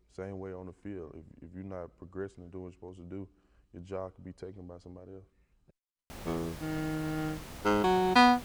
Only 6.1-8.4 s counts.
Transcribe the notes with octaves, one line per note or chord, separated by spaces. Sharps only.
E2
D#3
G#2
F#3
B3